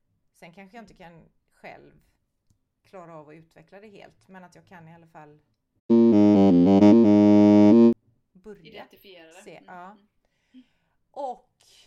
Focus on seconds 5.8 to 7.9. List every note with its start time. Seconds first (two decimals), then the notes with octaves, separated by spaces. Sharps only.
5.90 A#2
6.12 G#2
6.35 G2
6.51 F2
6.66 G2
6.81 G#2
6.93 A#2
7.04 G#2
7.72 A#2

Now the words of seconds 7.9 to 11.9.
börja. identifiera det. Se, Mm, ja. mm. Och